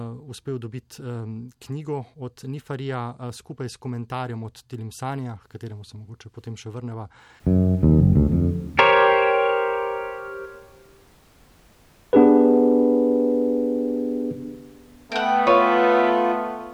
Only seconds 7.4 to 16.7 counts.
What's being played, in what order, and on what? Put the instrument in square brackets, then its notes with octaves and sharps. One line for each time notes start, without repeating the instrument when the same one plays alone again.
[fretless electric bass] F#2
D#2
F#1
D2
F2
[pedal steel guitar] G4 A#4 C5 C#5
[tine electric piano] B3 D4 G4 G#4 B4
[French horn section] A3 B3 [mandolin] F#5 G5
[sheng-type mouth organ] F4 [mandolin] B4 [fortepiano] C#5